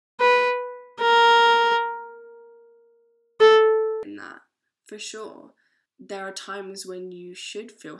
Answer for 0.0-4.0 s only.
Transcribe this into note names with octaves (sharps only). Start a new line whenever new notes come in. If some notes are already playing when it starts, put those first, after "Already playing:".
B4
A#4
A4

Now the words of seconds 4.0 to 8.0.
in that, for sure. There are times when you should feel